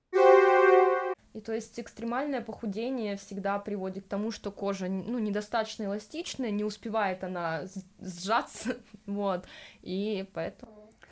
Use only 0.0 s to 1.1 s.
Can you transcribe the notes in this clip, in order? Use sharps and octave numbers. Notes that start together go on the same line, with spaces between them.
F#4 G4 C5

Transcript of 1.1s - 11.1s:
И то есть экстремальное похудение всегда приводит к тому, что кожа ну, недостаточно эластичная, не успевает она сжаться, вот, и поэтому...